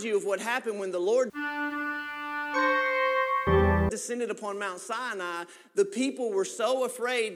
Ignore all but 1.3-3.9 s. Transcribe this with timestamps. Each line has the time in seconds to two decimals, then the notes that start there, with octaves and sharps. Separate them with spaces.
1.34 D4
1.70 D4
2.54 C5 C#6 A#6
3.47 E2 F3 G3 A5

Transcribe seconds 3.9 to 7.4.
descended upon Mount Sinai, the people were so afraid